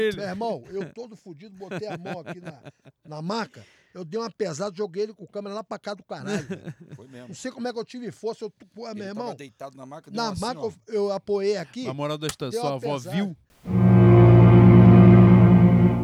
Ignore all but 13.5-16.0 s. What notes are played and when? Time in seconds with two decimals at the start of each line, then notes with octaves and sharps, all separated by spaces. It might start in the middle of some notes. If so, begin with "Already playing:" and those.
13.65 A#1 F#2 F3